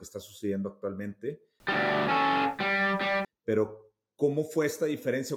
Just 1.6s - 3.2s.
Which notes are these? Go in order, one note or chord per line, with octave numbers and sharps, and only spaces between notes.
D2 G3
C#4 A4
G3
G3